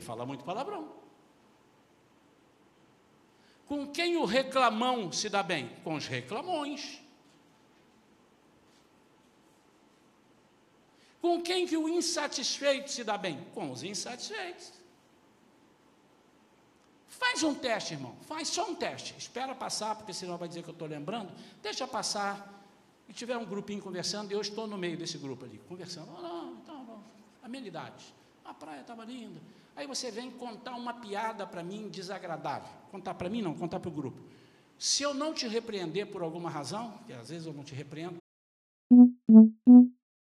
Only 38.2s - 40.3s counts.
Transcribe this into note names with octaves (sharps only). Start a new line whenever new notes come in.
B3
A3
B3